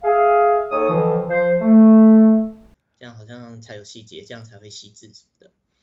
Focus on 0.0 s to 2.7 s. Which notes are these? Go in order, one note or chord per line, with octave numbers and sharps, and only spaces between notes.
G#4 E5 F5
D#2 A4 C#5 D#6
F2 D3 E3 F3
F3 C5
A3